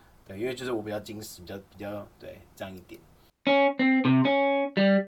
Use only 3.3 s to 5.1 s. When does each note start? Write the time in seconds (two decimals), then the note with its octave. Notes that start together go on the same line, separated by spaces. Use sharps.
3.47 C#4
3.79 C4
4.05 C3
4.25 C#4
4.77 G3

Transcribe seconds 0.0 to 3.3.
对，因为就是我比较矜持，比较比较对这样一点，